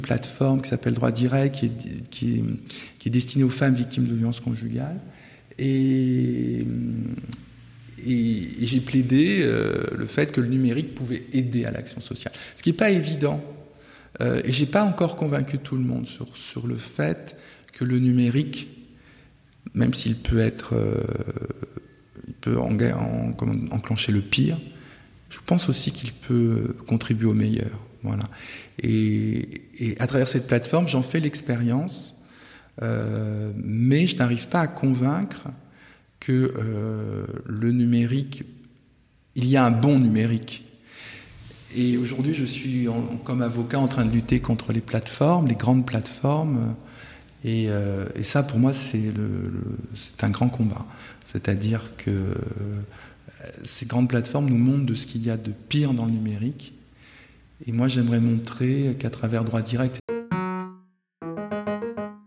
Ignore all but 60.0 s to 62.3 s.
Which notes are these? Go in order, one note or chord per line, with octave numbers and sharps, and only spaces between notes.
A#3
F#3
E3
G#3
G#3
G#3
A#3
G#3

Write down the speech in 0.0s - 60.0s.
plateforme qui s'appelle Droit Direct, qui est, qui, est, qui est, destinée aux femmes victimes de violences conjugales. Et, et, j'ai plaidé euh, le fait que le numérique pouvait aider à l'action sociale. Ce qui n'est pas évident. Euh, et j'ai pas encore convaincu tout le monde sur, sur le fait que le numérique, même s'il peut être, euh, il peut en, en, enclencher le pire, je pense aussi qu'il peut contribuer au meilleur. Voilà. Et, et, à travers cette plateforme, j'en fais l'expérience, euh, mais je n'arrive pas à convaincre que euh, le numérique, il y a un bon numérique. Et aujourd'hui, je suis comme avocat en train de lutter contre les plateformes, les grandes plateformes. Et, euh, ça, pour moi, c'est un grand combat. C'est-à-dire que euh, ces grandes plateformes nous montrent de ce qu'il y a de pire dans le numérique et moi, j'aimerais montrer qu'à travers Droit Direct